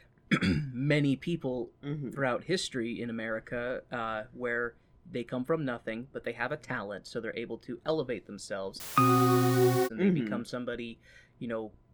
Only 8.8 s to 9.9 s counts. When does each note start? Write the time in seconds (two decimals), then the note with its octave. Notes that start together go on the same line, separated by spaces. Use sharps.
8.98 B2 C4 F#4 D#6